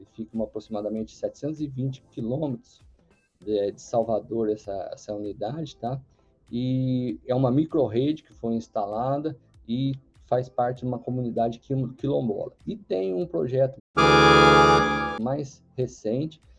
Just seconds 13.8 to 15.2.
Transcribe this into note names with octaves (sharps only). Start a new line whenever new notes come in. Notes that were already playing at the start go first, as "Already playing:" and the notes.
D2 E3 G#4 G#5 D6 F6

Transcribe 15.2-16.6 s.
mais recente,